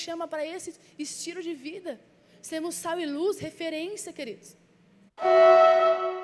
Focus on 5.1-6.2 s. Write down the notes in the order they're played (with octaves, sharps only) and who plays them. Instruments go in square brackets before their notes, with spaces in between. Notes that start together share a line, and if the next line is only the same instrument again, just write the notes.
[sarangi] F#4 [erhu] E5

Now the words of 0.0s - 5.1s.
chama para esse estilo de vida. Sermos sal e luz, referência, queridos.